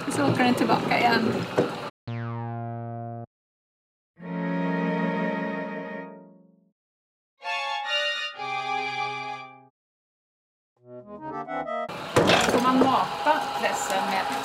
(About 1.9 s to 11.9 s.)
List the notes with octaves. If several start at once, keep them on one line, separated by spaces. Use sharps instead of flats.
A#2
F3 G3 A3 C#4 A#4 D#5
C#5 F5 G#5 A5 C#6
D5 D#6 F6 F#6 A6 A#6
C3 G#4 G5 D6
B2
E2 G#3
D2 C#3 D#4
D3 A#3 D4 G4 A4
D#2 E3 C4 D4 E5 F#5
A#3 D#5 E5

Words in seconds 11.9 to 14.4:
Så får man mata pressen med,